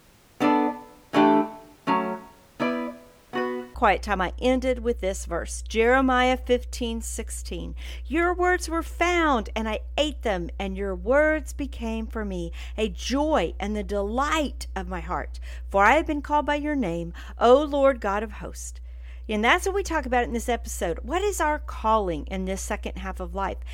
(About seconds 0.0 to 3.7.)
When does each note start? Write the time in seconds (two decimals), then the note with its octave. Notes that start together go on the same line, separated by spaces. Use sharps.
0.40 B3 D4 A4 D5
1.13 E3 A3 D4 G4
1.87 F#3 A3 C#4
2.60 B3 E4 B4 D5
3.33 B3 F#4 B4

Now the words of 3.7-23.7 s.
quiet time, I ended with this verse Jeremiah 15 16. Your words were found, and I ate them, and your words became for me a joy and the delight of my heart. For I have been called by your name, O Lord God of hosts. And that's what we talk about in this episode. What is our calling in this second half of life?